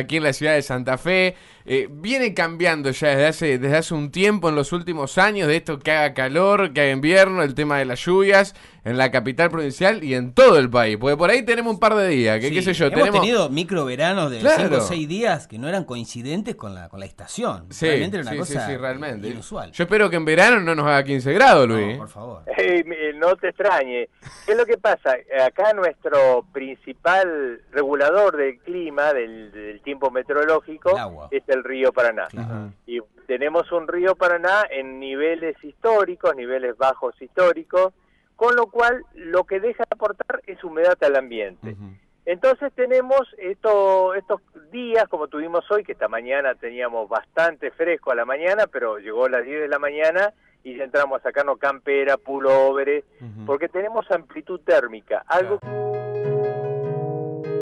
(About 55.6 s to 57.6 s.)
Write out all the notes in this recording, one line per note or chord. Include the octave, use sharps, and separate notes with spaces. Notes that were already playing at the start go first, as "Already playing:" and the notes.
B2 G#3 B3 G#4
G#4
G#4
C#3 G#3 B3 B4
G#4 C#5
B4
D#3 B3
D#3 G#4